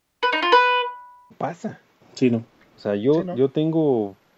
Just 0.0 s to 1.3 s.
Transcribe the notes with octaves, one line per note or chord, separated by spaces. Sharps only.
B4
D#4
F4
B4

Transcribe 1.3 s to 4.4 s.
pasa. Sí, no. O sea, yo, Sí, ¿no? yo tengo